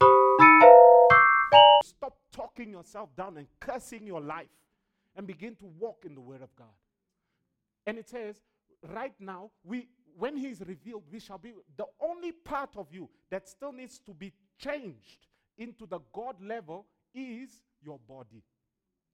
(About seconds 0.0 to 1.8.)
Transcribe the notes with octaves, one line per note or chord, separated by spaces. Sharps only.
G4 C5 B5 C#6 D#6
D#4 B5 E6 A6 C#7 D#7
B4 C5 E5 F5 A5 A#5
C#6 D6 E6 G6 C7
D5 G#5 A#5 F7 F#7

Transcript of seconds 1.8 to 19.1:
stop talking yourself down and cursing your life and begin to walk in the Word of God. And it says, right now, we, when He is revealed, we shall be the only part of you that still needs to be changed into the God level is your body.